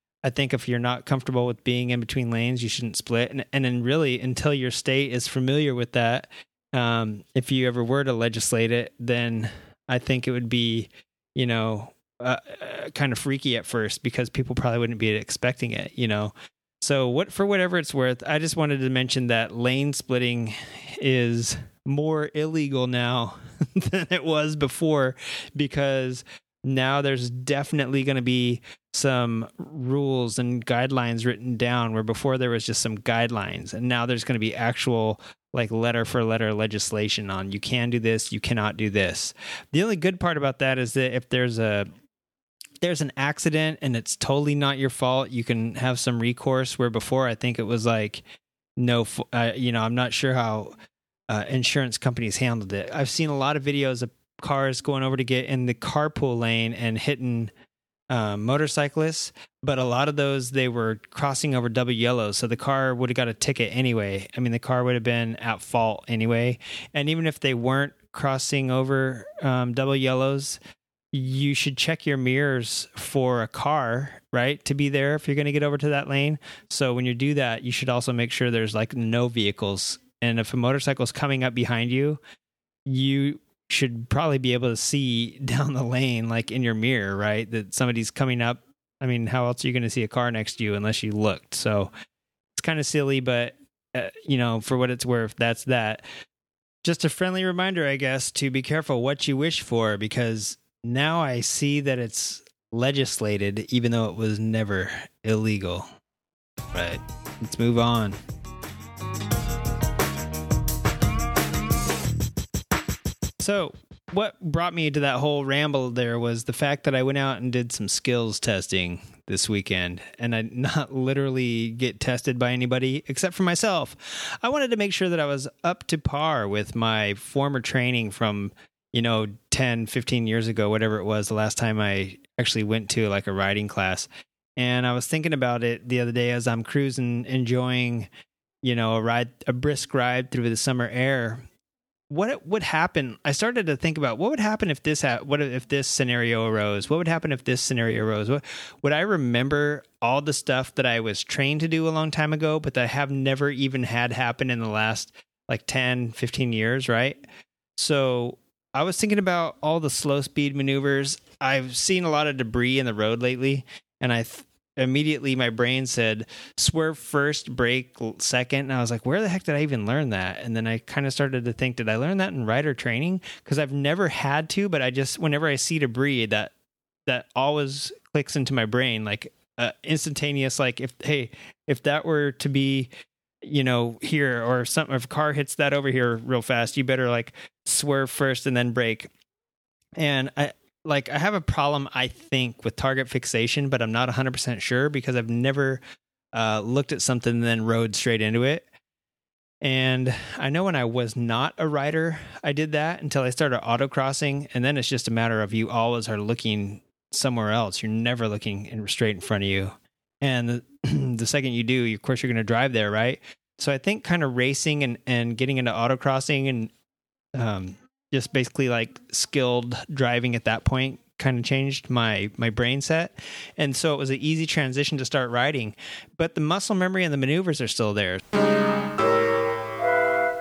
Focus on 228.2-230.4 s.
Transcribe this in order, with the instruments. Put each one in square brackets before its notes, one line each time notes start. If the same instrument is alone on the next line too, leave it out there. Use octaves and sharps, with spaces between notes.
[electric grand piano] C#3 G3 G#3 [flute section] D#4
[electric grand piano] A2 G4 E6 [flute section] A#4 C#5
[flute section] B4 E5 F5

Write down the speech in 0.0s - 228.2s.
i think if you're not comfortable with being in between lanes you shouldn't split and, and then really until your state is familiar with that um, if you ever were to legislate it then i think it would be you know uh, uh, kind of freaky at first because people probably wouldn't be expecting it you know? So what for whatever it's worth, I just wanted to mention that lane splitting is more illegal now than it was before because now there's definitely going to be some rules and guidelines written down where before there was just some guidelines and now there's going to be actual like letter for letter legislation on you can do this you cannot do this the only good part about that is that if there's a there's an accident and it's totally not your fault, you can have some recourse. Where before, I think it was like, no, uh, you know, I'm not sure how uh, insurance companies handled it. I've seen a lot of videos of cars going over to get in the carpool lane and hitting um, motorcyclists, but a lot of those they were crossing over double yellows, so the car would have got a ticket anyway. I mean, the car would have been at fault anyway, and even if they weren't crossing over um, double yellows, you should check your mirrors for a car, right? To be there if you're going to get over to that lane. So when you do that, you should also make sure there's like no vehicles. And if a motorcycle is coming up behind you, you should probably be able to see down the lane, like in your mirror, right? That somebody's coming up. I mean, how else are you going to see a car next to you unless you looked? So it's kind of silly, but uh, you know, for what it's worth, that's that. Just a friendly reminder, I guess, to be careful what you wish for because now I see that it's legislated, even though it was never illegal. Right. Let's move on. So, what brought me to that whole ramble there was the fact that I went out and did some skills testing this weekend and I not literally get tested by anybody except for myself. I wanted to make sure that I was up to par with my former training from you know 10 15 years ago whatever it was the last time i actually went to like a riding class and i was thinking about it the other day as i'm cruising enjoying you know a ride a brisk ride through the summer air what would happen i started to think about what would happen if this ha- what if this scenario arose? What would happen if this scenario arose? What, would i remember all the stuff that i was trained to do a long time ago but that i have never even had happen in the last like 10 15 years right? So I was thinking about all the slow speed maneuvers. I've seen a lot of debris in the road lately, and I th- immediately my brain said swerve first, brake second. And I was like, where the heck did I even learn that? And then I kind of started to think, did I learn that in rider training? Because I've never had to, but I just whenever I see debris, that that always clicks into my brain like uh, instantaneous. Like if hey, if that were to be you know, here or something, if a car hits that over here real fast, you better like swerve first and then brake. And I like, I have a problem, I think, with target fixation, but I'm not 100% sure because I've never uh, looked at something and then rode straight into it. And I know when I was not a rider, I did that until I started autocrossing. And then it's just a matter of you always are looking somewhere else. You're never looking in, straight in front of you. And the, the second you do, of course, you're going to drive there, right? So I think kind of racing and, and getting into autocrossing and um, just basically like skilled driving at that point kind of changed my my brain set. And so it was an easy transition to start riding but the muscle memory and the maneuvers are still there.